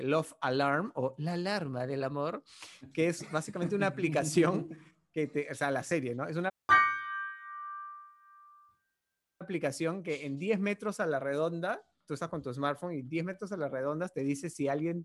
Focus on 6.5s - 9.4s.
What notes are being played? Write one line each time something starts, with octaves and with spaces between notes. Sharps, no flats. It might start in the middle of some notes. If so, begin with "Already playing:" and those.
D6 F#6 G6 A#6 C#7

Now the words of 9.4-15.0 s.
aplicación que en 10 metros a la redonda, tú estás con tu smartphone y 10 metros a la redonda te dice si alguien